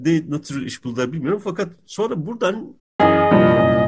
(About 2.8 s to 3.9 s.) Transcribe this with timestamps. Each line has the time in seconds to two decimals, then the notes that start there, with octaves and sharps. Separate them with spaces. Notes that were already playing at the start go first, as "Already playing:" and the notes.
3.00 F#2 E3 G#4 D#5
3.31 C2 G2 A#2 F3
3.56 F#2